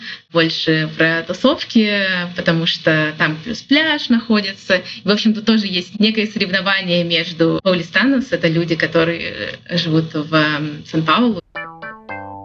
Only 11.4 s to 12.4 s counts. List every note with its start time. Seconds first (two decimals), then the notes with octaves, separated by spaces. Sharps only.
11.55 E3 D5
11.82 A3 D5
12.09 G2 C5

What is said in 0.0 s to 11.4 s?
больше про тусовки, потому что там плюс пляж находится. в общем, тут тоже есть некое соревнование между Паулистанос, это люди, которые живут в Сан-Паулу,